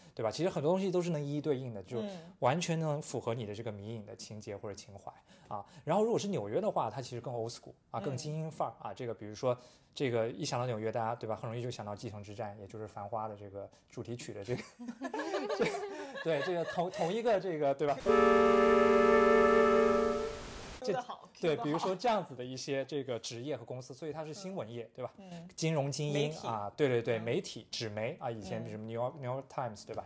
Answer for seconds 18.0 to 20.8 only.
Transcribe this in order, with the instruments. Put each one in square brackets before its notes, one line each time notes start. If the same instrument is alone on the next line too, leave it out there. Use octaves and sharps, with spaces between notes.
[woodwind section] G3 A#3 G#4 A4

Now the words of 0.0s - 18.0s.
对吧？其实很多东西都是能一一对应的，就完全能符合你的这个迷影的情节或者情怀啊。然后如果是纽约的话，它其实更 old school 啊，更精英范儿啊。这个比如说。这个一想到纽约，大家对吧，很容易就想到《继承之战》，也就是《繁花》的这个主题曲的这个，对这个同同一个这个对吧？